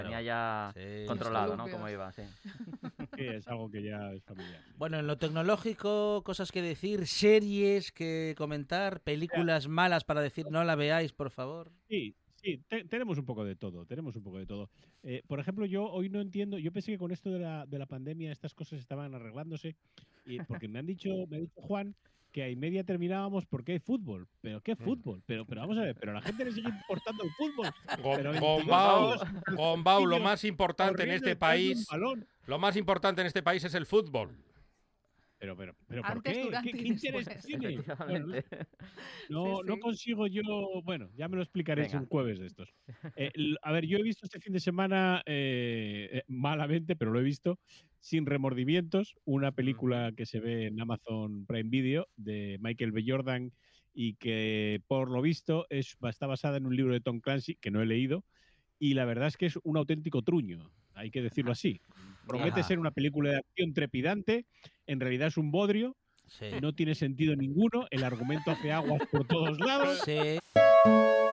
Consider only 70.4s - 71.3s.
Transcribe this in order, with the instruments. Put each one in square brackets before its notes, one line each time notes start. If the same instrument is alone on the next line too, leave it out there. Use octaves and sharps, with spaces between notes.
[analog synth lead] C#5 [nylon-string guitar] E5
[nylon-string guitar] A3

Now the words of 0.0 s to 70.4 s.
lo tenía ya Sí. controlado, ¿no? Cómo iba, sí. Sí, es algo que ya es familiar. Bueno, en lo tecnológico, cosas que decir, series que comentar, películas malas para decir no la veáis, por favor. Sí, sí, te- tenemos un poco de todo, tenemos un poco de todo. Eh, por ejemplo, yo hoy no entiendo, yo pensé que con esto de la, de la pandemia estas cosas estaban arreglándose, y porque me han dicho, me ha dicho Juan que a y media terminábamos porque hay fútbol. ¿Pero qué fútbol? Pero, pero vamos a ver, pero a la gente le sigue importando el fútbol. Go- Pero 22 Gombau, años Gombau, lo más importante en este país, lo más importante en este país es el fútbol. Pero, pero, pero ¿por Antes, qué? ¿Qué, qué interés tiene? No, Sí, no consigo yo. Bueno, ya me lo explicaréis Venga. un jueves de estos. Eh, a ver, yo he visto este fin de semana eh, eh, malamente, pero lo he visto sin remordimientos. Una película que se ve en Amazon Prime Video de Michael B. Jordan y que, por lo visto, es, está basada en un libro de Tom Clancy que no he leído. Y la verdad es que es un auténtico truño, hay que decirlo así. Promete Ajá. ser una película de acción trepidante, en realidad es un bodrio, Sí. no tiene sentido ninguno, el argumento hace aguas por todos lados Sí.